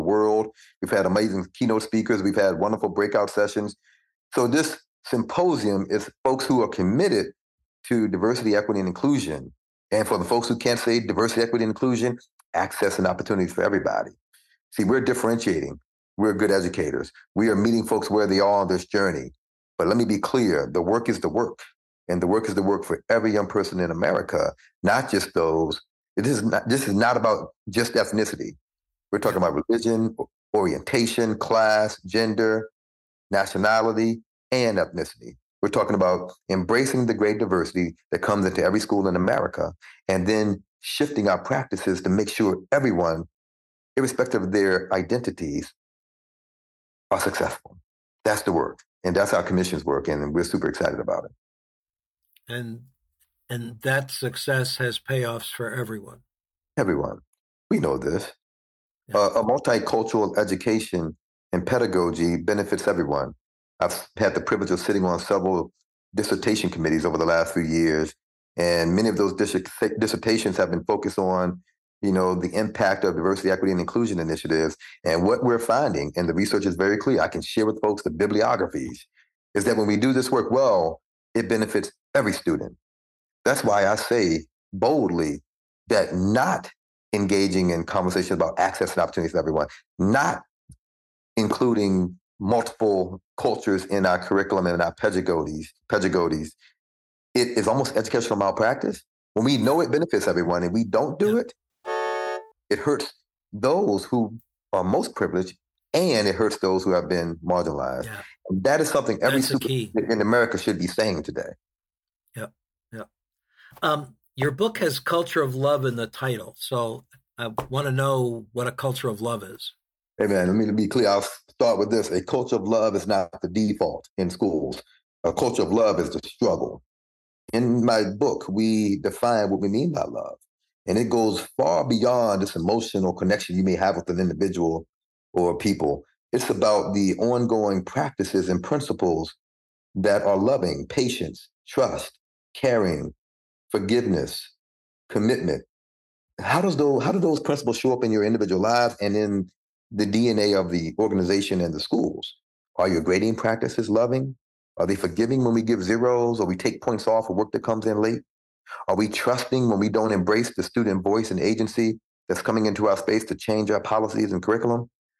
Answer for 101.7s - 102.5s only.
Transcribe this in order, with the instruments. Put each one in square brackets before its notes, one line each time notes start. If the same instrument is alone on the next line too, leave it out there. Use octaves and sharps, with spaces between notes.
[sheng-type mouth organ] F#4 C#5 D#5 [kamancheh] A4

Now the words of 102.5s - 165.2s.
it hurts those who are most privileged and it hurts those who have been marginalized. Yeah. That is something every student in America should be saying today. Yeah, yeah. Um, your book has culture of love in the title. So I want to know what a culture of love is. Hey man, let me be clear. I'll start with this. A culture of love is not the default in schools. A culture of love is the struggle. In my book, we define what we mean by love. And it goes far beyond this emotional connection you may have with an individual or people. It's about the ongoing practices and principles that are loving, patience, trust, caring, forgiveness, commitment. How does those how do those principles show up in your individual lives and in the DNA of the organization and the schools? Are your grading practices loving? Are they forgiving when we give zeros or we take points off for work that comes in late? Are we trusting when we don't embrace the student voice and agency that's coming into our space to change our policies and curriculum?